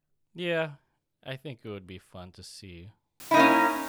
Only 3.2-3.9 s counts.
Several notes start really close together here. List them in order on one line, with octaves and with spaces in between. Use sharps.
E4 D#4 A#3 C#4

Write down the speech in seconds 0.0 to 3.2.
Yeah, I think it would be fun to see